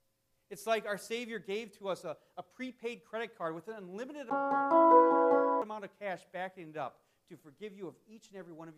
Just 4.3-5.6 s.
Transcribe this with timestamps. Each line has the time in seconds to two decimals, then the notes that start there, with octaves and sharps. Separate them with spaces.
4.31 C#4
4.51 C#4
4.71 E4
4.91 B4
5.11 C#4
5.31 C#4